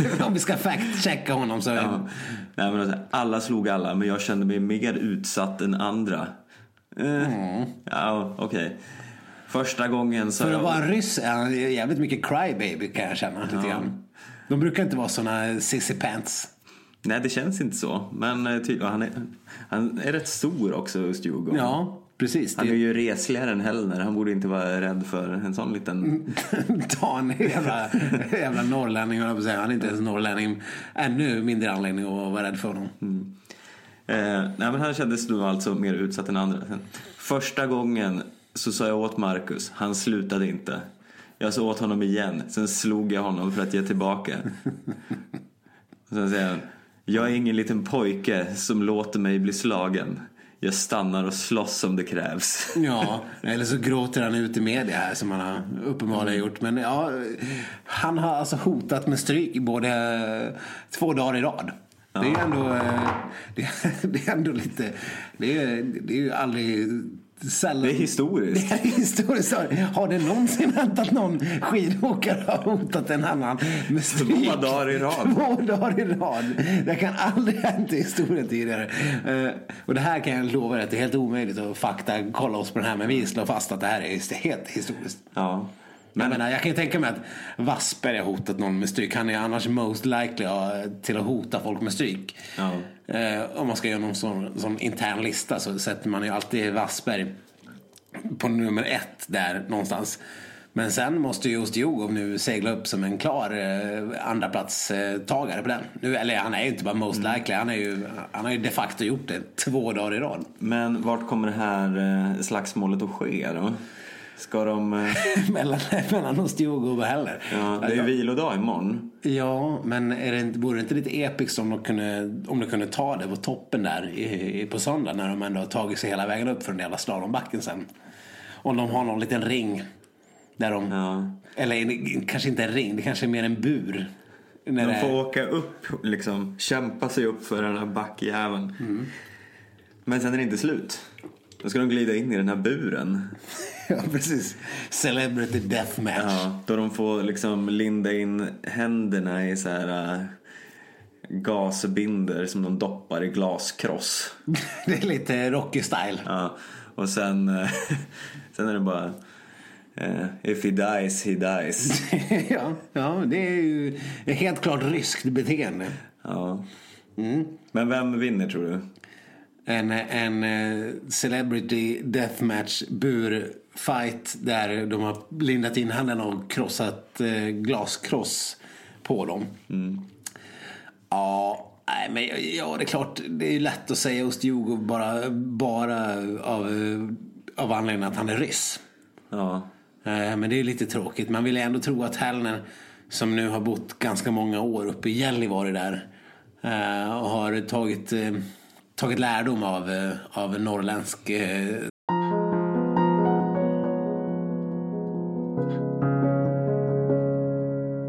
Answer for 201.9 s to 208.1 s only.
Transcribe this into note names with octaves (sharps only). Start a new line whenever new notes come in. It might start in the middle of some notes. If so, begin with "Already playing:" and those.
F3 A#5
G#3
F3
B3
F3 A#5
G#3
F#5
F3
C#5
B3
F3 C#5
G#3
F3
B3
F3
G#3
F3
B3
C#3 B4
G#3
C#3
C#4
C#3
G#3
C#3
C#4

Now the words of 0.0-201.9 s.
om vi ska fact-checka honom så... ja. Nej, men alltså, alla slog alla men jag kände mig mer utsatt än andra. Eh, Ja, okej. Första gången så... För att vara en ryss är han jävligt mycket crybaby kan jag känna lite grann. De brukar inte vara såna sissy pants. Nej, det känns inte så. Men eh, ty... han, är, han är rätt stor också, Stjugård. Ja, precis. Han är ju resligare än Hellner. Han borde inte vara rädd för en sån liten... ta en jävla, jävla norrlänning, höll jag på att säga. Han är inte ens norrlänning. Ännu mindre anledning att vara rädd för honom. Eh, nej, men han kändes nog alltså mer utsatt än andra. Första gången så sa jag åt Marcus, han slutade inte. Jag sa åt honom igen, sen slog jag honom för att ge tillbaka. Och sen säger han, jag är ingen liten pojke som låter mig bli slagen. Jag stannar och slåss om det krävs. Ja, eller så gråter han ut i media här som han har uppenbarligen gjort. Men ja, han har alltså hotat med stryk både två dagar i rad. Det är ju ändå, eh, det, det är ändå lite, det är, det är ju aldrig sällan. Det är historiskt. Det är historiskt. Har det någonsin hänt att någon skidåkare har hotat en annan med stryk? Två dagar i rad. Två dagar i rad. Det kan aldrig hänt i historien tidigare. Eh, Och det här kan jag lova dig att det är helt omöjligt att fakta kolla oss på den här. Men vi slår fast att det här är helt historiskt. Ja. Jag, menar, jag kan ju tänka mig att Wassberg har hotat någon med stryk. Han är annars most likely till att hota folk med stryk. Ja. Eh, om man ska göra någon sån, sån intern lista så sätter man ju alltid Wassberg på nummer ett där någonstans. Men sen måste ju Ostjogov nu segla upp som en klar eh, andraplatstagare på den. Nu, eller han är ju inte bara most likely, han, är ju, han har ju de facto gjort det två dagar i rad. Men vart kommer det här eh, slagsmålet att ske då? Ska de... eh, mellan, mellan Ostjogov och Heller. Ja, det är ju vilodag imorgon. Ja, men är det inte, vore det inte lite episkt om de kunde, om de kunde ta det på toppen där i, på söndag när de ändå har tagit sig hela vägen upp för den jävla slalombacken sen. Om de har någon liten ring. Där de, Ja. Eller en- kanske inte en ring, det kanske är mer en bur. När De får är, åka upp, liksom kämpa sig upp för den här backjäveln. Men sen är det inte slut. Då ska de glida in i den här buren. ja, precis. Celebrity Deathmatch. Ja, då de får liksom linda in händerna i så här äh, gasbinder som de doppar i glaskross. det är lite Rocky style. Ja, och sen, äh, sen är det bara äh, If he dies, he dies. ja, ja, det är ju helt klart ryskt beteende. Ja. Men vem vinner tror du? En, en eh, celebrity deathmatch burfight där de har lindat in händerna och krossat eh, glaskross på dem. Ja, nej, men ja, det är klart. Det är ju lätt att säga Ostjogov bara, bara av, eh, av anledningen att han är ryss. Ja, Men det är lite tråkigt. Man vill ändå tro att Hellner som nu har bott ganska många år uppe i Gällivare där och har tagit, tagit lärdom av, eh, av norrländsk, eh,